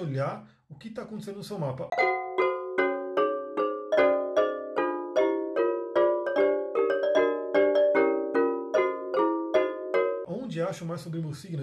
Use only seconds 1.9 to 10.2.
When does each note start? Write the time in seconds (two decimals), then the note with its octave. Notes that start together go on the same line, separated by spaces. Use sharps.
1.92 F5
1.98 F#4 A4 C5 F#5
2.38 F#4 A4 C5
2.78 C#4 F#4 A4 C#5
3.17 D#4 G#4 C#5
3.57 D#4 G#4 C5
3.92 D#5
3.97 C#4 F#4 A4 C5 D5
4.37 D#4 G#4 C5 D#5
4.76 D4 F4 A4 C5
5.16 E4 G4 C5 D#5
5.56 F4 A#4 C#5
5.96 F4 G#4 C5 D5
6.26 C#5
6.36 D4 G4 C5 D5
6.75 D#4 G4 A#4
6.90 C#5
7.03 D5
7.15 D4 F#4 A#4 D#5
7.55 D4 G4 C5 D5
7.75 D5
7.95 C#4 E4 G4 A#4 C#5
8.34 C#4 F4 A#4
8.74 F#4 A4 C5 D#5
9.14 E4 G#4 C5
9.54 D#4 F#4 A4 C5 D#5
9.94 F#4 A#4 C#5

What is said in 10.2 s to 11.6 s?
Onde acho mais sobre o meu signo?